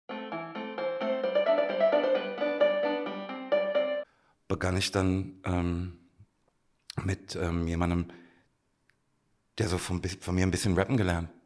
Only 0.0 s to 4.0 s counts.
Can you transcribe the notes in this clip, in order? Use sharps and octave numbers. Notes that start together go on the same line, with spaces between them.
A3 C4
E3
A3 C4
E3 C5
A3 C4 C5
G3 C5
D5
B3 D4 E5
D5
G3 C5
E5
B3 D4 D5
C5
G3 B4
B3 D4
G3 D5
B3 D4
G3
C4
G3 D5
C4 D5